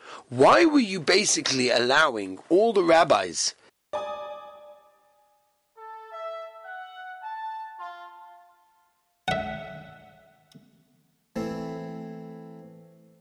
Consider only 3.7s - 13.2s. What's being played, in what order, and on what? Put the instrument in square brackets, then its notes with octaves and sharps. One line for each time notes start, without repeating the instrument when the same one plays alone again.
[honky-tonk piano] D5 G#5 D#6
[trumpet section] A4
E5
F#5
A5
F4
[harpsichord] E5 F#5
E3 A3 C4 E4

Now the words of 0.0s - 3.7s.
Why were you basically allowing all the rabbis,